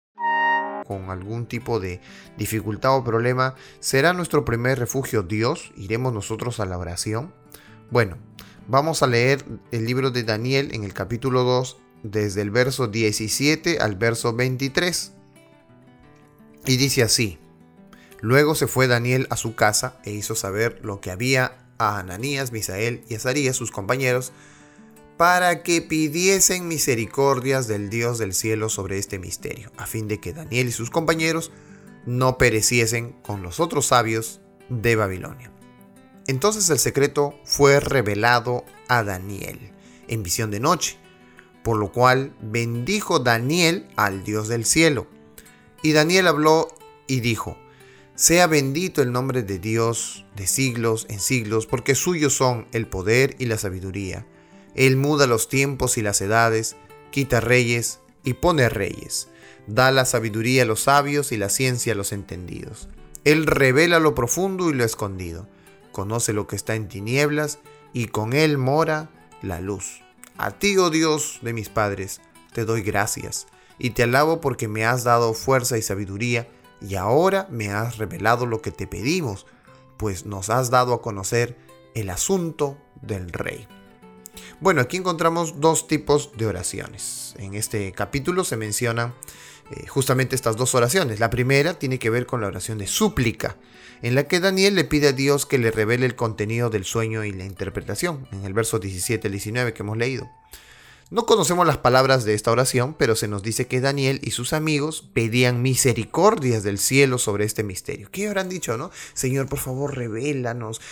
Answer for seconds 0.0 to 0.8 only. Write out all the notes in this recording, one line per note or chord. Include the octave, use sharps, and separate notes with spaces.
G#3 C#4 G4 A#5